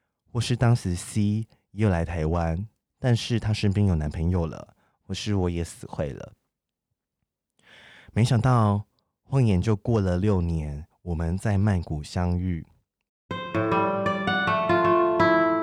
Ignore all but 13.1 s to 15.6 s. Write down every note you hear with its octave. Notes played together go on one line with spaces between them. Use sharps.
C5
A2
G3
D5
F#5
A3
F4
A3
E4